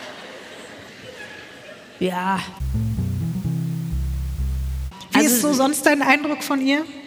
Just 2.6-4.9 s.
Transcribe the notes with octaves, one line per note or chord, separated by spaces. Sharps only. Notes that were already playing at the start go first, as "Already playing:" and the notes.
Already playing: C2
A2 A3
F#2 B2 F#3
E3
F#3
C3 E3
C2
C2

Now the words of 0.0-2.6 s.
ja.